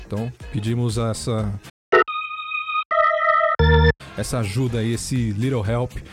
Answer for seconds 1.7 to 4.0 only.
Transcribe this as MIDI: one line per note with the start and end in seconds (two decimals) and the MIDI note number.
1.92 2.02 66
1.92 2.02 68
1.92 2.02 69
1.92 2.02 71
1.92 2.02 76
1.92 2.02 82
2.08 2.82 87
2.91 3.54 75
2.91 3.54 76
3.59 3.90 39
3.59 3.90 70
3.59 3.90 93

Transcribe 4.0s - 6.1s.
essa ajuda aí, esse little help,